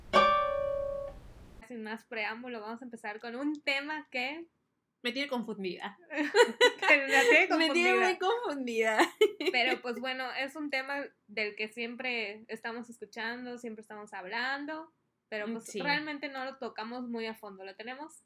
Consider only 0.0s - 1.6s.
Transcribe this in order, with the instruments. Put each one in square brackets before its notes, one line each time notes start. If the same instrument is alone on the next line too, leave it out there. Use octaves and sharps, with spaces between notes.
[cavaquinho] C#5 D5 G5 D6